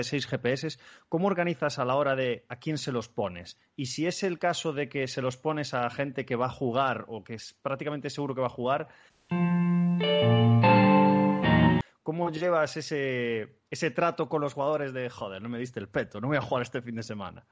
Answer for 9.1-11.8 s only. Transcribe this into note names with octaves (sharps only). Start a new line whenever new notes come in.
F3
A4 D5
A#2
D3 G3 C5 A5
E2 A#2 F#3 D#4